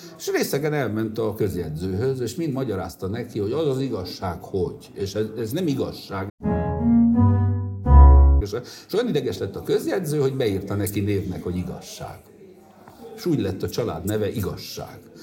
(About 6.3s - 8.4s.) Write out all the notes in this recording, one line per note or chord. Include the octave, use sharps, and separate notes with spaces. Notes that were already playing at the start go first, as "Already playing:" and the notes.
E2 C#3 G#3
A#3
G2 B3
C#2 C#3 B3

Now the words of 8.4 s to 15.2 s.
És, és olyan ideges lett a közjegyző, hogy beírta neki névnek, hogy igazság. És úgy lett a család neve igazság.